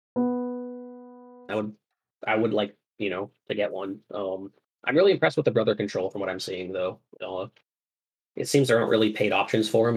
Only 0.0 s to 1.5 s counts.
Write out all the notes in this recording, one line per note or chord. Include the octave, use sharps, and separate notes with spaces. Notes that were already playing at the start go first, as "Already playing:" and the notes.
B3